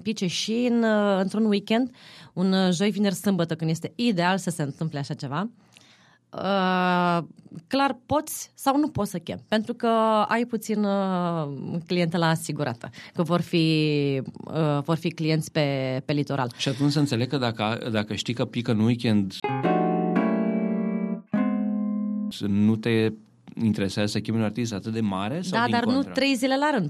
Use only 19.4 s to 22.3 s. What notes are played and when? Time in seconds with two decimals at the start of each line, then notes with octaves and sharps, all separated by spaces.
19.44 C3 G#4
19.63 F3 G3 A3 D4 D#4 F#4
20.16 F#3 G3 A3 A#3 C#4 E4
21.34 G#3 B3 C4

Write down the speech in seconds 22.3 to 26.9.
nu te interesează să chem un artist atât de mare? Sau da, dar contra? nu trei zile la rând.